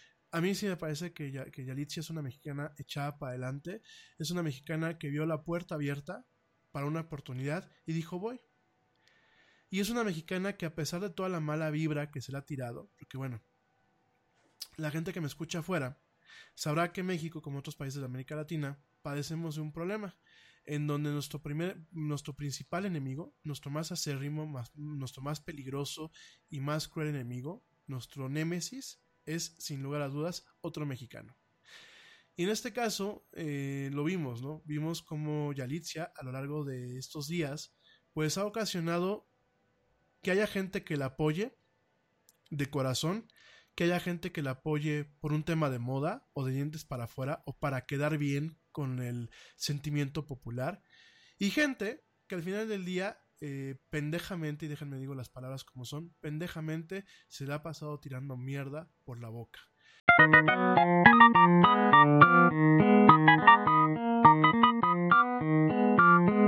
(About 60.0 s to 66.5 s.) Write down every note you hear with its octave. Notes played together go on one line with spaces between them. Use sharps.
F5
D#3 B4 D#5
B4 D#5
F#3 B3 D#5 F#5
F3 F5 G#5
A#3 G#5 B5
D#6
A#5 D6
F3 A#5 D6
G#3 B3 B5 D#6
D3 A#5 D6
F3 B3 D6 F6
D#3
G#3 B3
D#3 B5 D#6
G#5 B5
G#3 B3
A#5 D6
D#3 B5 D#6
A#3
D#3 A#5 D6
B5 D#6
A#3
B5 D#6
F3 B5 D#6
B3 D6 F6
D#3
G#3 B3
F3 D6 F6
G#3 B3